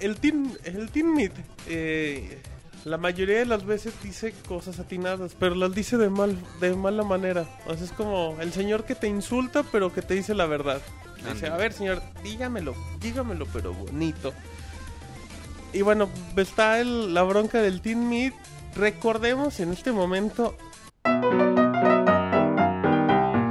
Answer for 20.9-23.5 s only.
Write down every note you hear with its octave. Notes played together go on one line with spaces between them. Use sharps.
B2 E5
B4
F#3 B3
D5
B2 D#5
F5
F#3 B3 D#5
E5
F#2 D#5
D#3 G3 B3 E5
F#2 F5
D#3 G3 B3
G5
C2 G5
A#2